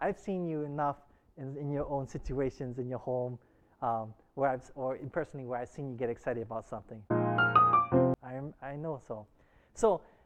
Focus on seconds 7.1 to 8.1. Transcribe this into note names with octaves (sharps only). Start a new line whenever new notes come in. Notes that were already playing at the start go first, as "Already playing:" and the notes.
Already playing: A#2 F3 G#3 D#4
F6
D#6
D6
C3 F3 C4